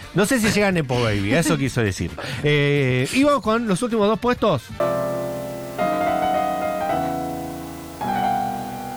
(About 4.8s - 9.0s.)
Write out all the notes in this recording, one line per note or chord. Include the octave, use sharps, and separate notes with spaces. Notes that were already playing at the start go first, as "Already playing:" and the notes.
Already playing: C#2 C3 F3 D5 E5
F#1 F#2 D#3 D#5 F5
F5
E5 F#5
F#5
D#5 F5
D#5 F5
G5
E2 C#3 E3 E5 F#5
C2 B2 G5 G#5
F#5
F5 G5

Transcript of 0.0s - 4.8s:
No sé si llega Nepo Baby, eso quiso decir. Eh, ¿Íbamos con los últimos dos puestos?